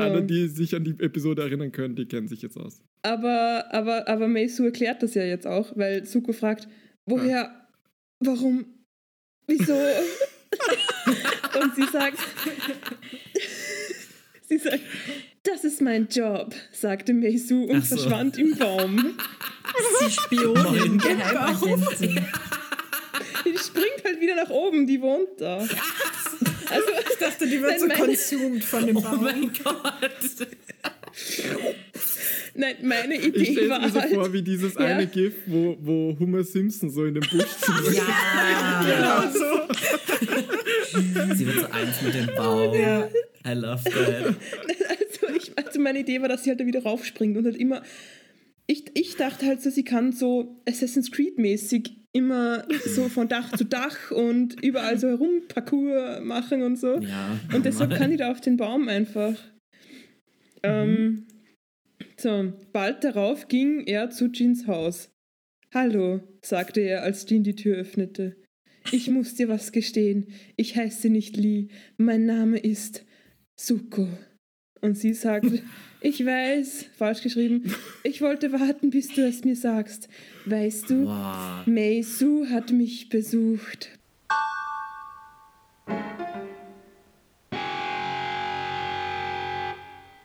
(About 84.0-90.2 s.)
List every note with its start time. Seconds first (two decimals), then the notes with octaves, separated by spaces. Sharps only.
84.30 A5 C#6 D6 F#6 G6
85.87 D#3 F#3 G#3 A3 C#4
86.19 F4
86.34 G3
87.53 F#4 G#4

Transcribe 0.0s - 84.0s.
alle, die sich an die Episode erinnern können, die kennen sich jetzt aus. Aber, aber, aber Meisu erklärt das ja jetzt auch, weil Suko fragt, woher, warum, wieso? Und sie sagt, sie sagt, das ist mein Job, sagte Meisu und so. verschwand im Baum. Die Spionin, Geheimagentin. Die springt halt wieder nach oben, die wohnt da. Also, Ich dachte, die wird so consumed von dem Oh Baum. mein Gott. Nein, meine Ich Idee stelle war mir so halt, vor, wie dieses Ja. eine GIF, wo, wo Homer Simpson so in dem Busch sitzt. Ja, Genau so. sie wird so eins mit dem Baum. Ja. I love that. Also, ich, also meine Idee war, dass sie halt da wieder raufspringt und halt immer. Ich, ich dachte halt so, sie kann so Assassin's Creed-mäßig immer so von Dach zu Dach und überall so herum Parcours machen und so. Ja. Und deshalb normal. kann die da auf den Baum einfach. Ähm, so, bald darauf ging er zu Jeans Haus. Hallo, sagte er, als Jean die Tür öffnete. Ich muss dir was gestehen. Ich heiße nicht Lee. Mein Name ist Suko. Und sie sagt, ich weiß, falsch geschrieben, ich wollte warten, bis du es mir sagst. Weißt du, Boah. Mei Su hat mich besucht.